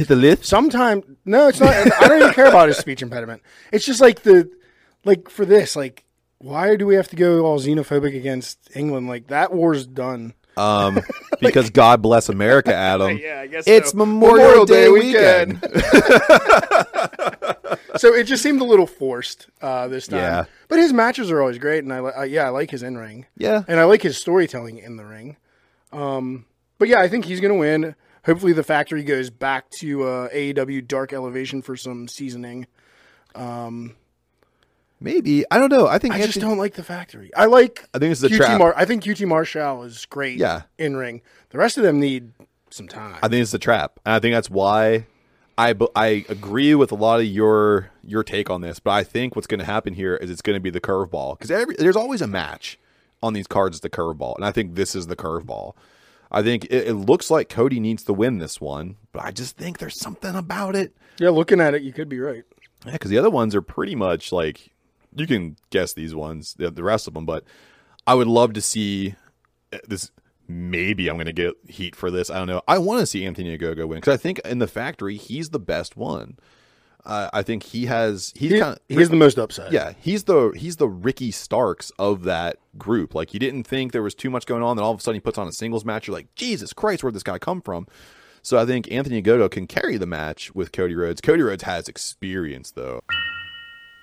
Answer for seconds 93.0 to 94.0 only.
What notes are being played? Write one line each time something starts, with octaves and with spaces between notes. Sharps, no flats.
F6 A#6 E7 F#7